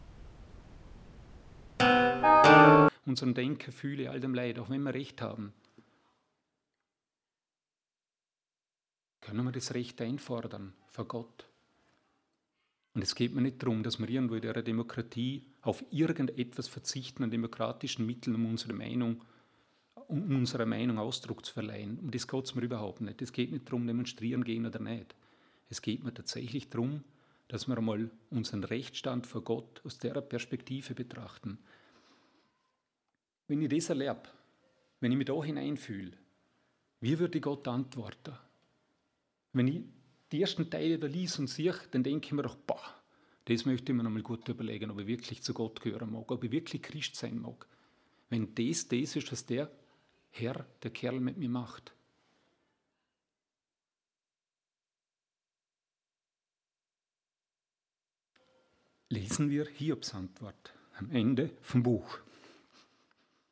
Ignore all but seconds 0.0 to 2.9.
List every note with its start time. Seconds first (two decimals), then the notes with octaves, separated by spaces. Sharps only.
1.80 C3 B3
2.23 D#4 G#5
2.44 D3 D#3 D4 G4
2.63 C#4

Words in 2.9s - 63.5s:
unserem Denken, Fühle, all dem Leid, auch wenn wir Recht haben, können wir das Recht einfordern vor Gott. Und es geht mir nicht darum, dass wir irgendwo in der Demokratie auf irgendetwas verzichten an demokratischen Mitteln, um unsere Meinung, um unserer Meinung Ausdruck zu verleihen. Um das geht es mir überhaupt nicht. Es geht nicht darum, demonstrieren gehen oder nicht. Es geht mir tatsächlich darum, dass wir einmal unseren Rechtsstand vor Gott aus der Perspektive betrachten. Wenn ich das erlebe, wenn ich mich da hineinfühle, wie würde Gott antworten? Wenn ich die ersten Teile da lies und sehe, dann denke ich mir doch, boah, das möchte ich mir nochmal gut überlegen, ob ich wirklich zu Gott gehören mag, ob ich wirklich Christ sein mag. Wenn das das ist, was der Herr der Kerl mit mir macht. Lesen wir Hiobs Antwort am Ende vom Buch.